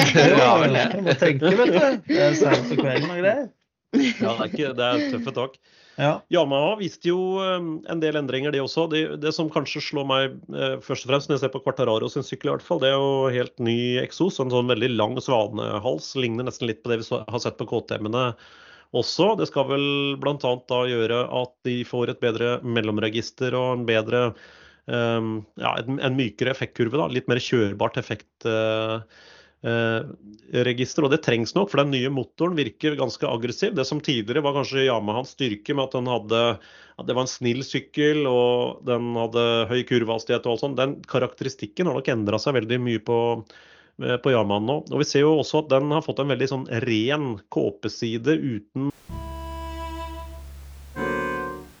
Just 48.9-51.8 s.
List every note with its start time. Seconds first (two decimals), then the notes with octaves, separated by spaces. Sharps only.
49.09 C#2 E4
50.96 D3 F#3 A#3 B3 C5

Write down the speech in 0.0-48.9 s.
Ja, vel det. du må tenke, vet du. Det er seint på kvelden og greier. Ja, det er, ikke, det er tøffe tak. Ja. Yamaha viste jo eh, en del endringer, det også. Det, det som kanskje slår meg eh, først og fremst når jeg ser på Quartararo sin sykkel, i hvert fall, det er jo helt ny eksos. En sånn veldig lang svanehals. Ligner nesten litt på det vi har sett på KTM-ene også. Det skal vel bl.a. da gjøre at de får et bedre mellomregister og en bedre um, ja, en, mykere effektkurve. da, Litt mer kjørbart effekt. Uh, register, og det trengs nok, for den nye motoren virker ganske aggressiv. Det som tidligere var kanskje Yamahans styrke, med at den hadde at det var en snill sykkel og den hadde høy kurvehastighet og alt sånt, den karakteristikken har nok endra seg veldig mye på, eh, på Yamahaen nå. Og Vi ser jo også at den har fått en veldig sånn ren kåpeside uten